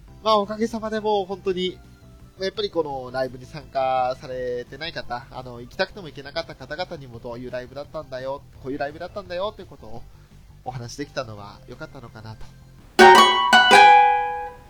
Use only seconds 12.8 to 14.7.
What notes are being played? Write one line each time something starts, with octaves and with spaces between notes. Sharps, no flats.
F#4 C#5 G5 A#5
B5 C#6
F#5 B5
B4 G5 G#5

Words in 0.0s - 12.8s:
まあおかげさまでもう本当に、やっぱりこのライブに参加されてない方、あの、行きたくても行けなかった方々にもどういうライブだったんだよ、こういうライブだったんだよということをお話しできたのは良かったのかなと。